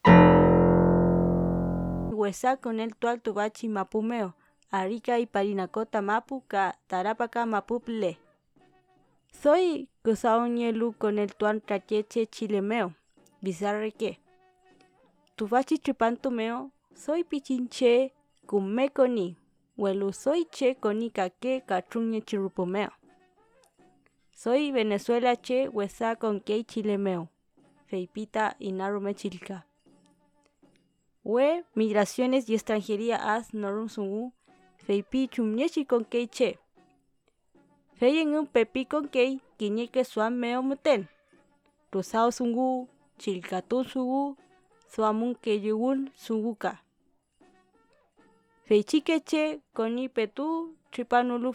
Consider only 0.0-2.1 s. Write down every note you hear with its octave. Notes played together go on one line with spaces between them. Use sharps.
F1 A3 A#5 B5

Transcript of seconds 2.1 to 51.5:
huesa con el tual tubachi mapumeo, arica y parinacota mapu ka tarapaka mapuple. Soy lu con el tuan tracheche chilemeo, bizarre que. Tubachi tripantumeo, soy pichinche kumekoni welu soy che koni kake kachunye chirupumeo. Soy Venezuela che huesa con kei chilemeo. Feipita inarume chilka. We migraciones y extranjería as norum sungu. Feipi chumniechi con kei che. Feyen un pepi con que suan meo muten. Rusao sungu, chilkatun sungu, suamun yugun sunguka. Feichikeche koni petu tripanulu